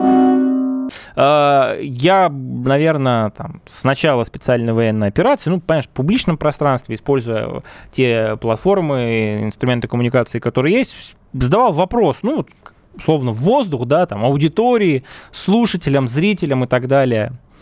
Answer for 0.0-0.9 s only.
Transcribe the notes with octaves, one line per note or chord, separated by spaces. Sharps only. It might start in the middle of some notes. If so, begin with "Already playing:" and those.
Already playing: G3 C4 D#4 F#4